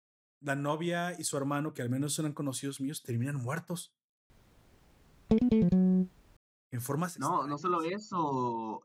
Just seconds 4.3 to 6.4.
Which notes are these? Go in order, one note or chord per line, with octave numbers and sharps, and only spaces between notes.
A3
B3
A3
F3
F#3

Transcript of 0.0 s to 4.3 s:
La novia y su hermano, que al menos eran conocidos míos, terminan muertos.